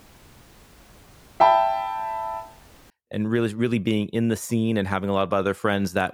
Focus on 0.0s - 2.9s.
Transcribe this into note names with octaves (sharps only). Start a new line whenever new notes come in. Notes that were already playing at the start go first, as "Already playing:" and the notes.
E5 G5 A5 B5